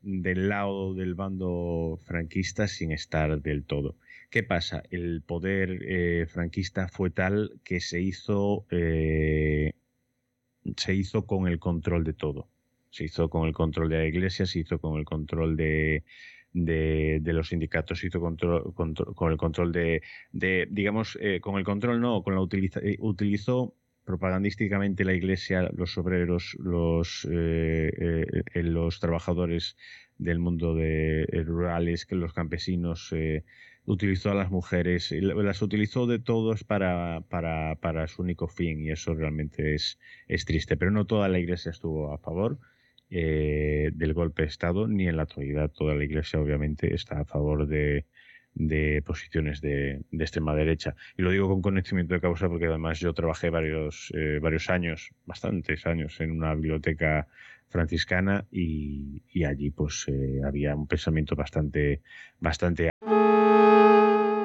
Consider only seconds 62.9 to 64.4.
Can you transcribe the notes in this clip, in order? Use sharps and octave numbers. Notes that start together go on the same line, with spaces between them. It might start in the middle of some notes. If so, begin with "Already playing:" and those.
A3 G#4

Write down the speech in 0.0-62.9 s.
del lado del bando franquista sin estar del todo. ¿Qué pasa? El poder eh, franquista fue tal que se hizo, se hizo con el control de todo. Se hizo con el control de la iglesia, se hizo con el control de, de, los sindicatos, hizo control, con el control de, de digamos, eh, con el control no, con la utiliza, eh, utilizó propagandísticamente la iglesia, los obreros, los, eh, los trabajadores del mundo de rurales, que los campesinos, utilizó a las mujeres, las utilizó de todos para, para, para su único fin y eso realmente es, es triste. Pero no toda la iglesia estuvo a favor eh, del golpe de Estado, ni en la actualidad toda la Iglesia obviamente está a favor de, posiciones de, extrema derecha. Y lo digo con conocimiento de causa porque además yo trabajé varios, eh, varios años, bastantes años, en una biblioteca franciscana y, allí pues eh, había un pensamiento bastante, bastante